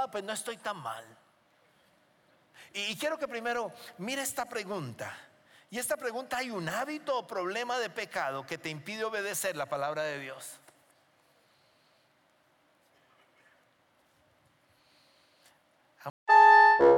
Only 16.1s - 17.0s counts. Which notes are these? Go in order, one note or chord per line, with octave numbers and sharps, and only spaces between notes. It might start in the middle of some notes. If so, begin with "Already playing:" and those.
G#4 A5
C#2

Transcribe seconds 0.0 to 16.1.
ah, pues no estoy tan mal. Y, quiero que primero mire esta pregunta. Y esta pregunta, ¿hay un hábito o problema de pecado que te impide obedecer la palabra de Dios? A